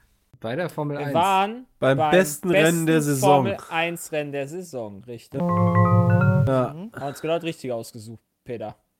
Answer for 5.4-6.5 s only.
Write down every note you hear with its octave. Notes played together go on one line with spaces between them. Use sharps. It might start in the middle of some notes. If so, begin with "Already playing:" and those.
Already playing: F3
G#2
A2
A2
G#2
B2
D3
C#3 F#3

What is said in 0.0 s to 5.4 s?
bei der Formel Wir 1. waren Beim besten Rennen der Saison. Formel 1 Rennen der Saison, richtig.